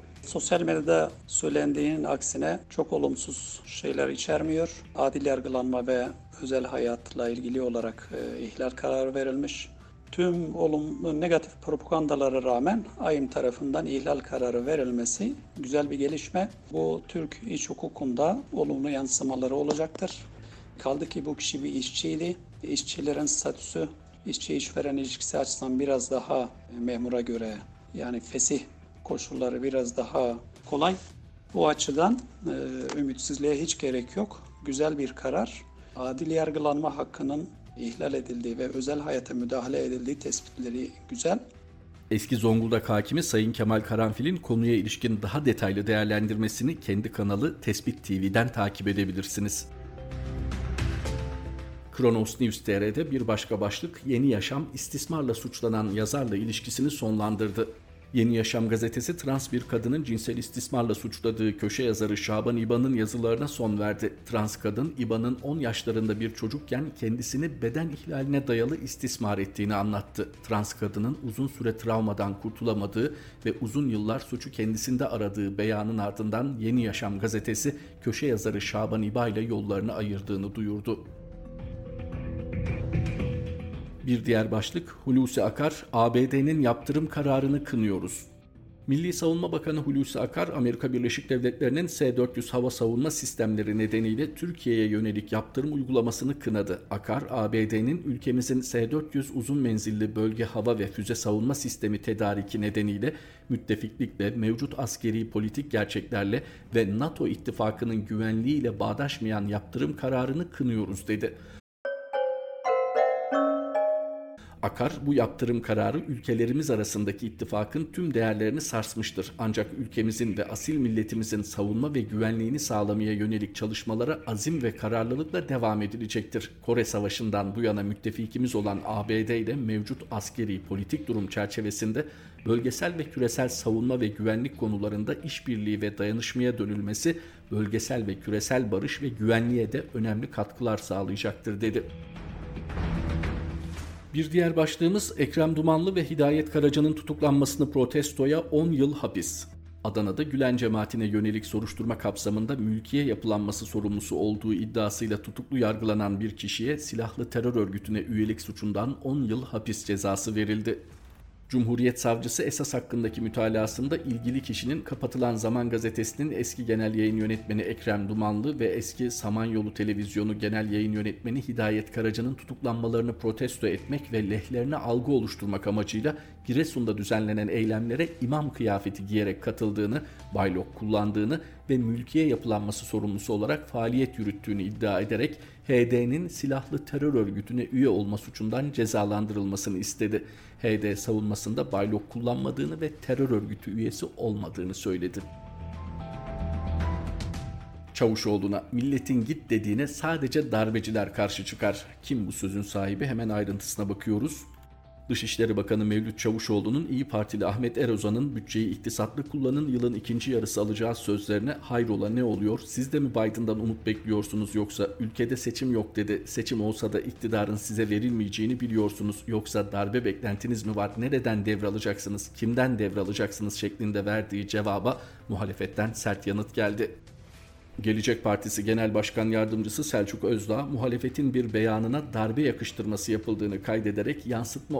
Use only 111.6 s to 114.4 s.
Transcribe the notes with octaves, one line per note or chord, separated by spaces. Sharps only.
C#5
C5 C#5 G#5
A#4 C5 F5 F#5 C6
A#4 C5 D5 E5 F#5 G5
C#4 C#5 D#5 C#6 E6
D#5 G#5